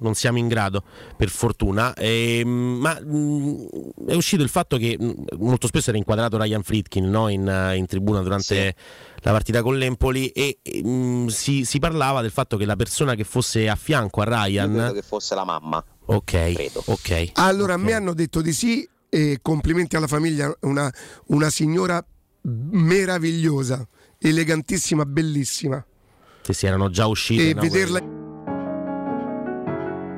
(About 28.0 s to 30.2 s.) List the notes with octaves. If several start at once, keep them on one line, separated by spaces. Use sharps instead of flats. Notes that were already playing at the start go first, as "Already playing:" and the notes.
Already playing: D#2 D#3 A3 D#4
F#2 C#3 G#3 C#4
D#4
C#4
E2 B2 A3 C#4
D#4
F#4
F#2 C#3 F#3 E4
F#4